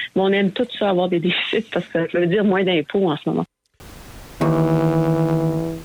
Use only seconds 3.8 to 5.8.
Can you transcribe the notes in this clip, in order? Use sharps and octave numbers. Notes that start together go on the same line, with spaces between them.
D#2 E3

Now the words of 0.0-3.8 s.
mais on aime tout ça avoir des déficits parce que ça veut dire moins d'impôts en ce moment.